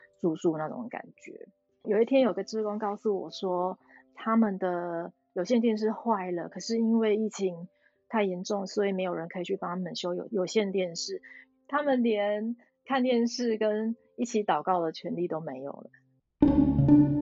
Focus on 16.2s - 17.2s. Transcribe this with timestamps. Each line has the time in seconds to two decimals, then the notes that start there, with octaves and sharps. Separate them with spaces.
16.42 D4
16.47 D2 C#4
16.78 C#3
16.88 D4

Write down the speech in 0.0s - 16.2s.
住宿那种感觉。有一天有个职工告诉我说，他们的有线电视坏了，可是因为疫情太严重，所以没有人可以去帮他们修有有线电视，他们连看电视跟一起祷告的权利都没有了。